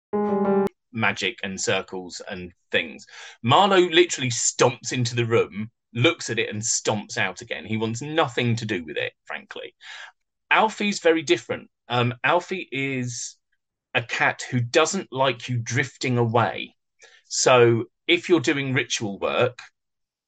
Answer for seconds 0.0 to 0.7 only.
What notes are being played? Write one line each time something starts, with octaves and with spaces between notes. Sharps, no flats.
G#3
G3
G3